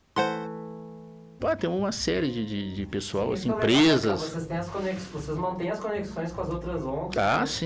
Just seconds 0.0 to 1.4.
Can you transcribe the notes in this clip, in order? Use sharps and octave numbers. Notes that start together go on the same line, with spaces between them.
E3 A3 C5 F#5 C6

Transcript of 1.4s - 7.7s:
Pá, tem uma série de, de, de pessoal, Sim, assim, isso é né, empresas. cara? Vocês têm as conexões, vocês mantêm as conexões com as outras ONGs, Ah, com sim,